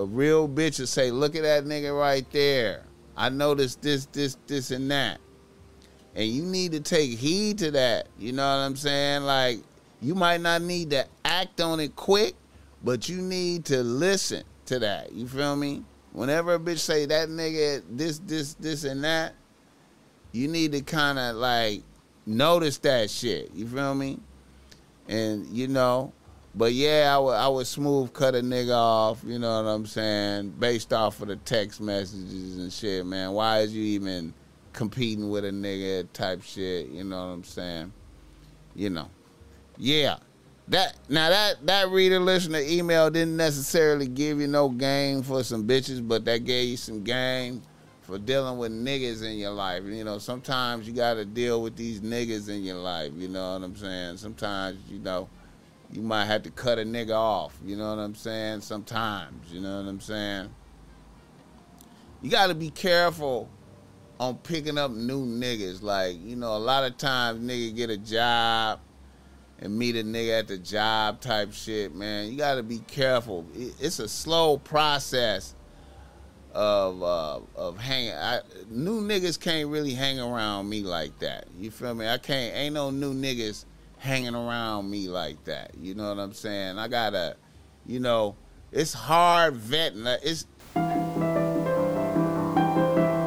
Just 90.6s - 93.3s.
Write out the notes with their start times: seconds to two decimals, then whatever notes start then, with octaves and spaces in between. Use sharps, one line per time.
90.76 E3 F5
90.91 E3 F5
91.16 E3
91.21 E5
91.36 E3 D5
91.56 E3
91.66 C5
91.76 G2
91.95 G2 E5
92.16 E3
92.36 G2
92.56 E3 G5
92.76 E3 C5
92.97 E3 E5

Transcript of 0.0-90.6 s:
real bitch will say, "Look at that nigga right there. I noticed this, this, this, and that." And you need to take heed to that. You know what I'm saying? Like, you might not need to act on it quick, but you need to listen to that. You feel me? Whenever a bitch say that nigga this, this, this, and that, you need to kind of like notice that shit. You feel me? And you know, but yeah, I I would smooth cut a nigga off. You know what I'm saying? Based off of the text messages and shit, man. Why is you even competing with a nigga type shit? You know what I'm saying? You know, yeah. That now that that reader listener email didn't necessarily give you no game for some bitches, but that gave you some game for dealing with niggas in your life. You know, sometimes you got to deal with these niggas in your life. You know what I'm saying? Sometimes you know you might have to cut a nigga off. You know what I'm saying? Sometimes, you know what I'm saying? You got to be careful on picking up new niggas. Like, you know, a lot of times nigga get a job and meet a nigga at the job type shit, man. You got to be careful. It's a slow process of uh, of hanging. I, new niggas can't really hang around me like that. You feel me? I can't. Ain't no new niggas hanging around me like that. You know what I'm saying? I gotta, you know, it's hard vetting. It's